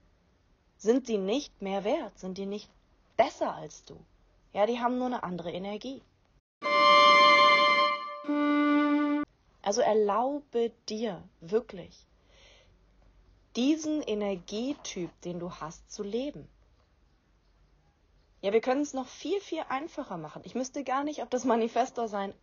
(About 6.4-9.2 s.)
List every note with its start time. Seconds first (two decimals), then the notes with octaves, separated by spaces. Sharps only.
6.69 D5 C6
8.28 D4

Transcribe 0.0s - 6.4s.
sind sie nicht mehr wert, sind die nicht besser als du. Ja, die haben nur eine andere Energie.